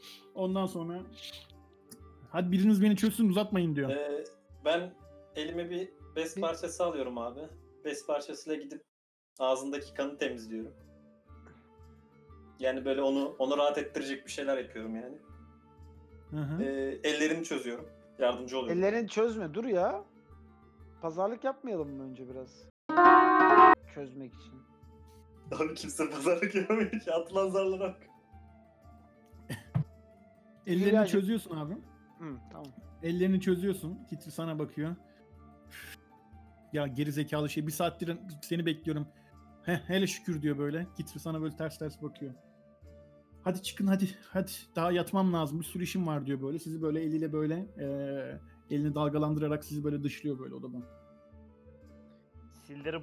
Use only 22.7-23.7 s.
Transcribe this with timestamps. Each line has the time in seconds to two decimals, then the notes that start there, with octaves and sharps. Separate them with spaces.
22.89 D#4
22.97 F4
23.05 D#4 F#4
23.40 D#4 F#4
23.49 F4 G#4
23.58 D#4 F#4